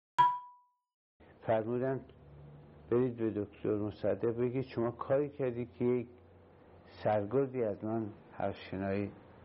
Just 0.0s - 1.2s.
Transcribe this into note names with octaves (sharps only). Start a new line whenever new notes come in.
B5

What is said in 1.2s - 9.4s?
فرمودن برید به دکتر مصدق بگید شما کاری کردی که یک سرگردی از من حرفشنایی